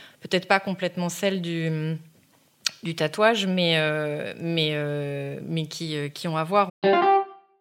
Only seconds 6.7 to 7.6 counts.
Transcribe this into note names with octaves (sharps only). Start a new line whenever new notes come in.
G3
F4
G4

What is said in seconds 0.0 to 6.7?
peut-être pas complètement celles du, du tatouage, mais, euh, mais, euh, mais qui, qui, ont à voir.